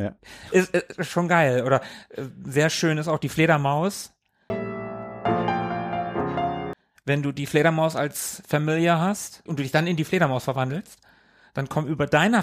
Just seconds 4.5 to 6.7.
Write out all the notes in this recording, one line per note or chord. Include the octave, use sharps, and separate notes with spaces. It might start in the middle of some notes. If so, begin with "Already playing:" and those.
Already playing: A#1 A2 G3 E5
A#1 A2 F3 F5
G5
F5
F5
E2 C#3 F3
F5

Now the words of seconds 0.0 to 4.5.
Ja. Ist, ist schon geil. Oder äh, sehr schön ist auch die Fledermaus.